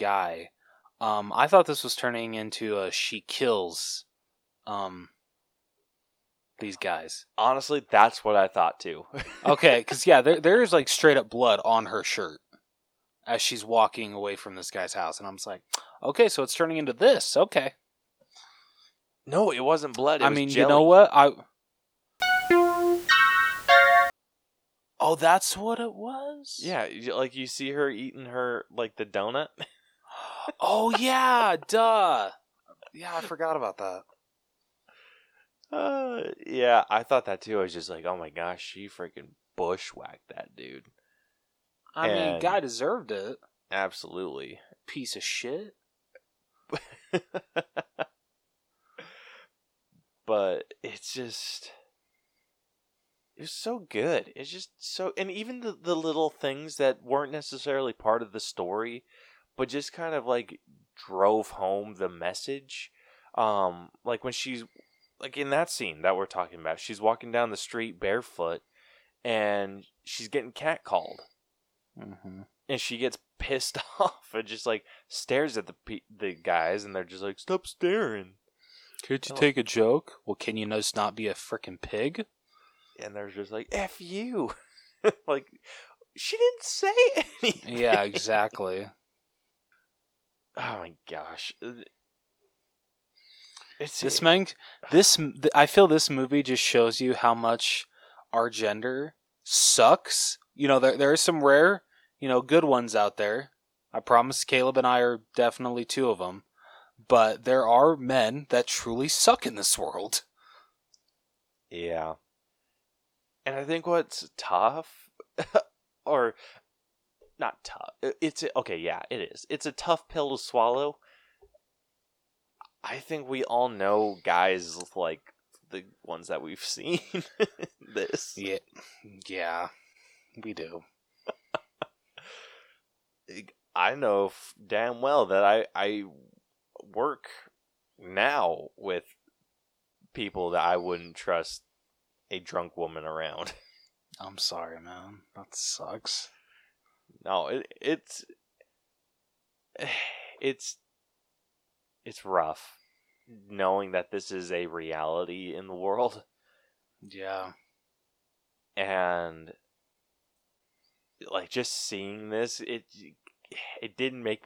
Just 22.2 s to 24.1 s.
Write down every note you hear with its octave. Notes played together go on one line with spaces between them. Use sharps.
F#5 F#6
F4
C#6 E6 F#6 G6 A#6
C#5 F5 G6 A6 A#6 C7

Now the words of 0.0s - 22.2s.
guy, um, I thought this was turning into a she kills um these guys. honestly that's what i thought too Okay, because yeah, there there's like straight up blood on her shirt as she's walking away from this guy's house, and I'm just like, okay, so it's turning into this. Okay, no it wasn't blood it I was mean, you know what? I